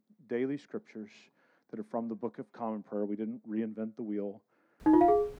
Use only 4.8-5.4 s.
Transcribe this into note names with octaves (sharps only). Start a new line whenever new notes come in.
D#4
F4
F5
G#4